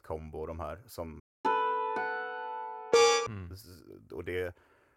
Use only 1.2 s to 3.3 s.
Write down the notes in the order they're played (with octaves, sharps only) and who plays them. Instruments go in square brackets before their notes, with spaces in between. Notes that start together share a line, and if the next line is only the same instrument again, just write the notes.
[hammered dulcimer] A4 B4
F#5
[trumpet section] C#4 G#5 D6 [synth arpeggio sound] A#4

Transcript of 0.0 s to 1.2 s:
Combo och de här. Som,